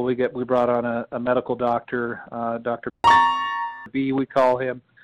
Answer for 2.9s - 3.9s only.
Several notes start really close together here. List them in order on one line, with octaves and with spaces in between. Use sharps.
A#5 C#6 A6